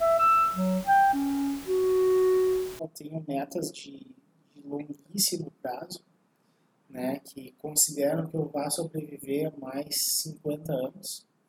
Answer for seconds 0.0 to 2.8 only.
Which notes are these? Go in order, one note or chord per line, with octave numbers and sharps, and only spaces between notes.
E5
E6
F#3
G5
C#4
F#4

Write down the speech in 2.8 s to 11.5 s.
eu tenho metas de, de longuíssimo prazo né, que consideram que eu vá sobreviver mais 50 anos,